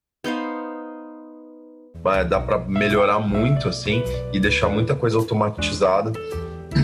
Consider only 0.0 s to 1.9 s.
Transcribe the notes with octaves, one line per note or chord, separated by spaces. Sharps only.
B3 D#4 C5 F5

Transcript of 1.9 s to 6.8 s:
dá para melhorar muito, assim, e deixar muita coisa automatizada.